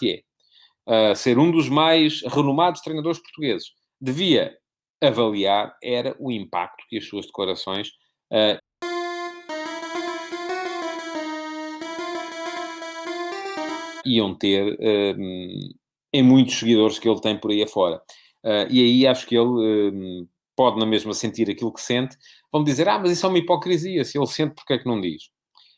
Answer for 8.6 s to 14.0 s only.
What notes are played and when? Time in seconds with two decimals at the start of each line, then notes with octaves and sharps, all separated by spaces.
8.82 F4
9.49 D#4
9.66 E4
9.82 E4
9.95 F4
10.07 E4
10.32 F4
10.49 F#4
10.65 F4
10.82 E4
10.98 E4
11.15 D#4
11.81 E4
11.99 F4
12.15 E4
12.32 E4
12.46 F4
12.57 E4
12.82 E4
13.07 F4
13.32 G4
13.44 G4
13.57 D#4
13.69 E4